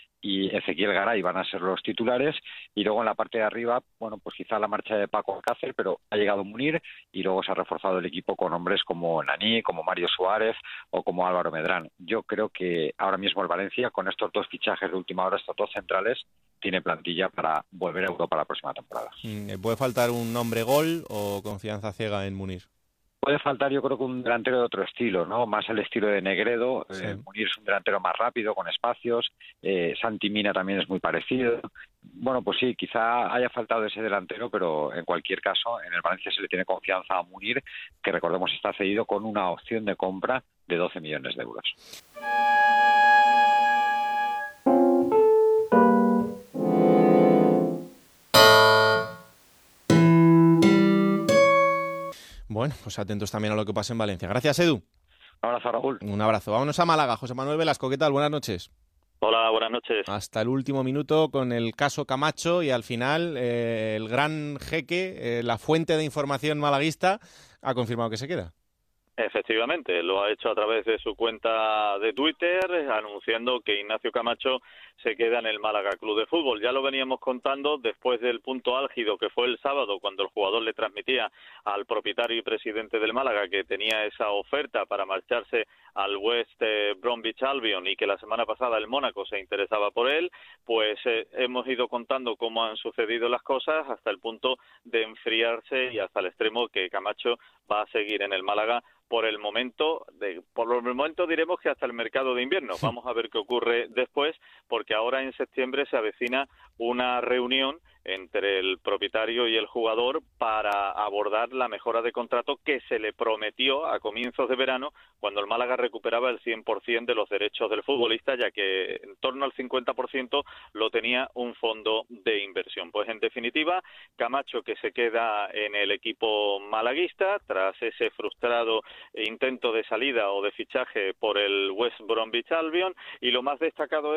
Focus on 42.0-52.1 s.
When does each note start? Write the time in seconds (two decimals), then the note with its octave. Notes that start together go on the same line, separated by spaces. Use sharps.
42.21 D5 G#5
44.66 C4 C#4 F4
45.12 A4
45.72 G3 A#3 G#4 B4
46.56 D3 E3 F3 G#3 B3 C4
48.34 A2 D#5 B5
49.90 E3
50.62 G3
51.29 C#5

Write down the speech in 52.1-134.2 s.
Bueno, pues atentos también a lo que pasa en Valencia. Gracias, Edu. Un abrazo, Raúl. Un abrazo. Vámonos a Málaga. José Manuel Velasco, ¿qué tal? Buenas noches. Hola, buenas noches. Hasta el último minuto con el caso Camacho y al final eh, el gran jeque, eh, la fuente de información malaguista, ha confirmado que se queda. Efectivamente, lo ha hecho a través de su cuenta de Twitter, anunciando que Ignacio Camacho se queda en el Málaga Club de Fútbol. Ya lo veníamos contando después del punto álgido que fue el sábado, cuando el jugador le transmitía al propietario y presidente del Málaga que tenía esa oferta para marcharse al West eh, Bromwich Albion y que la semana pasada el Mónaco se interesaba por él, pues eh, hemos ido contando cómo han sucedido las cosas hasta el punto de enfriarse y hasta el extremo que Camacho va a seguir en el Málaga por el momento, de, por el momento diremos que hasta el mercado de invierno. Vamos a ver qué ocurre después, porque ahora en septiembre se avecina una reunión entre el propietario y el jugador para abordar la mejora de contrato que se le prometió a comienzos de verano cuando el Málaga recuperaba el 100% de los derechos del futbolista, ya que en torno al 50% lo tenía un fondo de inversión. Pues en definitiva, Camacho que se queda en el equipo malaguista tras ese frustrado intento de salida o de fichaje por el West Bromwich Albion y lo más destacado